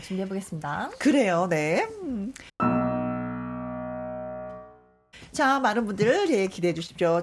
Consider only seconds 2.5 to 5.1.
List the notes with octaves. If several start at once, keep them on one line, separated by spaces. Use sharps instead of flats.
B1 E6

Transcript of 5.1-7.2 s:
자, 많은 분들, 예, 기대해 주십시오.